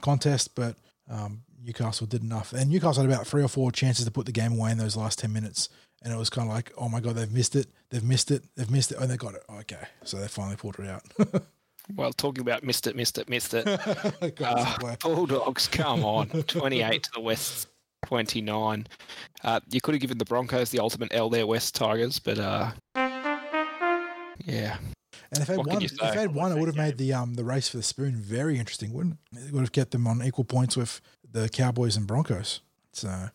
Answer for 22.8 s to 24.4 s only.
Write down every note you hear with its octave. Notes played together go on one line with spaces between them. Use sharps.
C4
D4
D#4
F4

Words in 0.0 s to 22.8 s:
contest, but um, Newcastle did enough. And Newcastle had about three or four chances to put the game away in those last 10 minutes. And it was kind of like, oh my god, they've missed it, they've missed it, they've missed it, and they got it. Okay, so they finally pulled it out. Well, talking about missed it, missed it, missed it. Uh. Bulldogs, come on. 28 to the West, 29. Uh, you could have given the Broncos the ultimate L there, West Tigers, but uh,